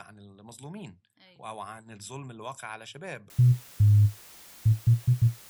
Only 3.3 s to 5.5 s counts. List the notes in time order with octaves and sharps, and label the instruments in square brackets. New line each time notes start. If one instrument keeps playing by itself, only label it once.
[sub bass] B2
G#2
A2
A#2
B2
A#2